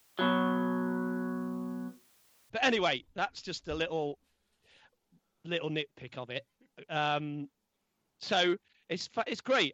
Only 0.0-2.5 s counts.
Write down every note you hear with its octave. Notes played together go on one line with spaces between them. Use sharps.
B2 F#3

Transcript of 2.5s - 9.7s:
But anyway, that's just a little little nitpick of it. Um, so it's it's great.